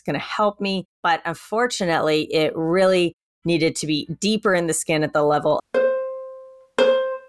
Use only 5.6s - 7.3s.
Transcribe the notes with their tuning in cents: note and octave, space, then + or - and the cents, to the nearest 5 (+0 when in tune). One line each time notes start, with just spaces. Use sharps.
C5 +5
C5 +5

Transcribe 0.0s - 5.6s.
going to help me. But unfortunately, it really needed to be deeper in the skin at the level